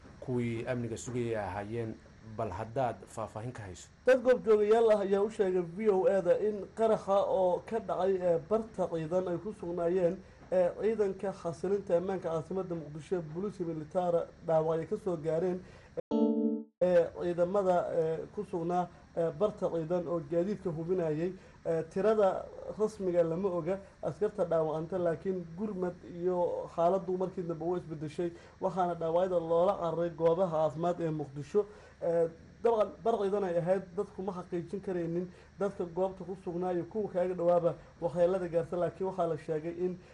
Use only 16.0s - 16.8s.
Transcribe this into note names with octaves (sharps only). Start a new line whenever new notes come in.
A3 A#3 D4 A4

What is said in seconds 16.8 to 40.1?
ciidamada ku sugnaa barta ciidan oo gaadiidka hubinayay tirada rasmiga lama oga askarta dhaawacanta laakiin gurmad iyo xaaladu markii dambe u isbedeshay waxaana dhaawacyada loola cararay goobaha caafimaad ee muqdisho dabcan bar ciidan ay ahayd dadku ma xaqiijin karaynin. Dadka goobta ku sugnaa iyo kuwa kaaga dhawaaba waxyeelada gaarta laakiin waxaa la sheegay in